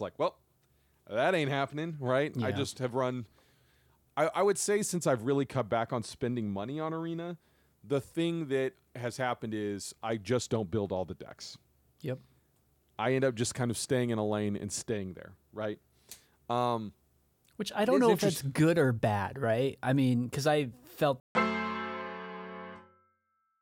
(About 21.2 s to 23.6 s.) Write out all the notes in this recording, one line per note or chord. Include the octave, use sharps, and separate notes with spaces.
F#2 A3 C5 E6 C7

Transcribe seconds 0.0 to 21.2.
like, well, that ain't happening, right? I just have run. I, I would say since I've really cut back on spending money on Arena, the thing that has happened is I just don't build all the decks. Yep. I end up just kind of staying in a lane and staying there, right? Um, Which I don't know if that's good or bad, right? I mean, because I felt